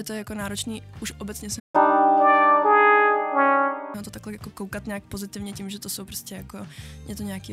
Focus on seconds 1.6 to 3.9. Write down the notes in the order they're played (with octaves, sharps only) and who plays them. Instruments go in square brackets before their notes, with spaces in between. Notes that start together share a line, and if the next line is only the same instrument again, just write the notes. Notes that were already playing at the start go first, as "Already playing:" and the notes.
[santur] G3 D4 D#4
[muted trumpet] D5
G#4
C#4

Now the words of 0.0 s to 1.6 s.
to je jako náročný už obecně se